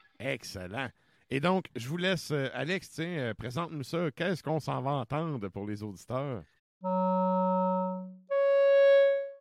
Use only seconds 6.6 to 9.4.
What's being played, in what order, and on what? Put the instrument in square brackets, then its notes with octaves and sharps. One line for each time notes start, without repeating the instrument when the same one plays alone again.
[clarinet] F#3
C#5